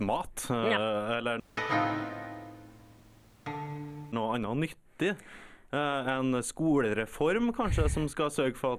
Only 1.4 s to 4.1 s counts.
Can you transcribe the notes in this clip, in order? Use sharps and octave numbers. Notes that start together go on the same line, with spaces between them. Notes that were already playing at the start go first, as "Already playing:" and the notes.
A4 B4 D5 D#5
A2 B3 C4 D#4 F4 G5
D3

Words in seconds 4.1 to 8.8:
noe annet nyttig. Eh, En skolereform kanskje som skal sørge for